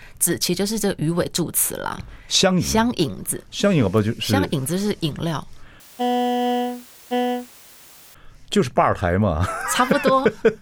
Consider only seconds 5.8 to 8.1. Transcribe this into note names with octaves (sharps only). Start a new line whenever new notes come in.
B3
B3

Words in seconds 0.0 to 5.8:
子其实就是这个鱼尾助词啦。香香饮子，香饮不就是香饮子是饮料，